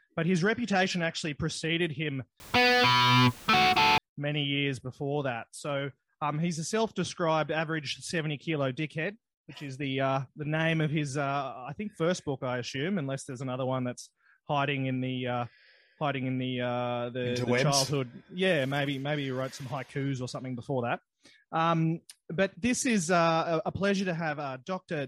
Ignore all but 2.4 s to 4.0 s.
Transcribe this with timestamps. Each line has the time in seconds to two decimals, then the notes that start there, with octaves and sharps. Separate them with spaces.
2.55 B3
2.84 B2
3.49 A3 F#4
3.77 F#4 A4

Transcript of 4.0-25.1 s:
many years before that. So um, he's a self-described average seventy kilo dickhead which is the uh, the name of his uh, I think first book, I assume, unless there's another one that's hiding in the uh, hiding in the uh, the, the childhood. Yeah, maybe maybe he wrote some haikus or something before that. Um, but this is uh, a pleasure to have uh, Dr.